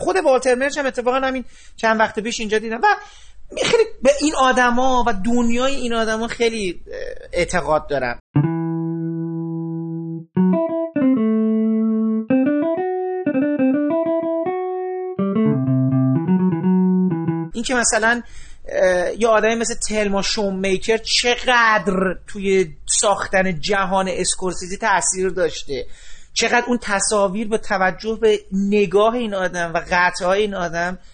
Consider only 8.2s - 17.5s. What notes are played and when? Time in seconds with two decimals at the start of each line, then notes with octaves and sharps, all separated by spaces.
8.36 D3
8.43 E3
10.37 F#3
10.53 E4
10.69 E4
10.96 D4
11.01 C4
11.17 A3
12.30 C4
12.46 D4
12.62 E4
12.77 F#4
13.26 D4
13.34 C4
13.42 D4
13.59 C4
13.74 D4
13.90 E4
14.06 E4
14.23 E4
14.46 F#4
15.19 G3
15.35 A3
15.45 D3
15.52 C3
15.67 C3
15.92 C3
16.15 E3
16.28 F#3
16.39 F#3
16.52 E3
16.63 F#3
17.11 E3
17.28 E3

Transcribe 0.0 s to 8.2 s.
خود والتر مرچ هم اتفاقا همین چند وقت پیش اینجا دیدم. و خیلی به این آدما و دنیای این آدما خیلی اعتقاد دارم.